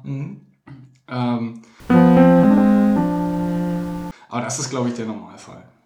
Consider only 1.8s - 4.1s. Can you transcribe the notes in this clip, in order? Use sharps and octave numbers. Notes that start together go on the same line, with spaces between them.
F3 B3
C4
G#3 C4
D4
C4
F3 D4